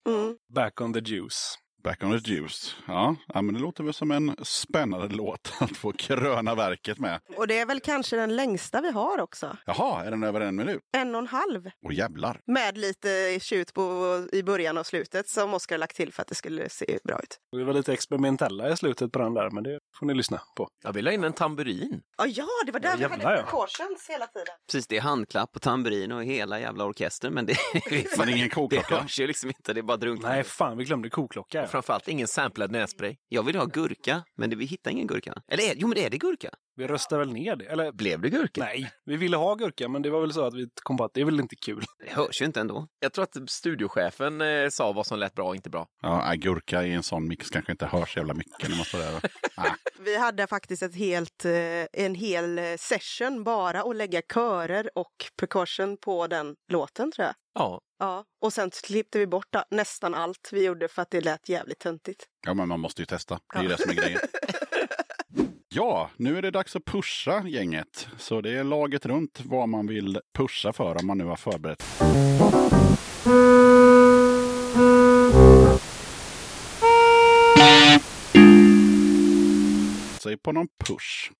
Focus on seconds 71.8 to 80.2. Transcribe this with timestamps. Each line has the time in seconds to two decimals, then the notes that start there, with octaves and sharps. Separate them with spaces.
72.00 D#2 D4 G4 D5
72.14 C#3
72.39 E3 F3 G#3 B3 C4
72.53 C4 D4 E4 F#4
72.72 G1 F#2 C3 G3 G4 A#5
73.27 B3
74.76 B3
75.33 C2
76.84 A#4
77.57 D4 F#5
78.35 G#3 D4 F4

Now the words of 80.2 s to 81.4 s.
sig på någon push.